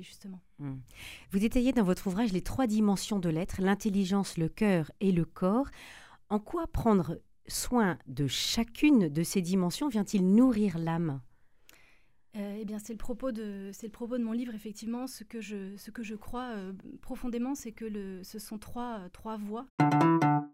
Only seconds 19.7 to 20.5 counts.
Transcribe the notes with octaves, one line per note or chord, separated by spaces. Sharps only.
D3
D3
E3
D3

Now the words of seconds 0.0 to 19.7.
justement. Mmh. Vous détaillez dans votre ouvrage les trois dimensions de l'être, l'intelligence, le cœur et le corps. En quoi prendre soin de chacune de ces dimensions vient-il nourrir l'âme? Euh, eh bien, c'est le propos de c'est le propos de mon livre effectivement. Ce que je ce que je crois euh, profondément, c'est que le, ce sont trois trois voies,